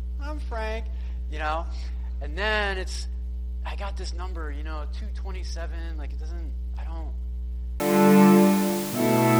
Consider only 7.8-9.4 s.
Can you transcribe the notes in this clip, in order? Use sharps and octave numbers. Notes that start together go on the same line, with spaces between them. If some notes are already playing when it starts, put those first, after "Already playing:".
Already playing: D3 G3 D4 F4 A4
B2 A3 E4 A4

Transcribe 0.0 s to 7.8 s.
I'm Frank, you know. And then it's, I got this number, you know, 227. Like, it doesn't, I don't.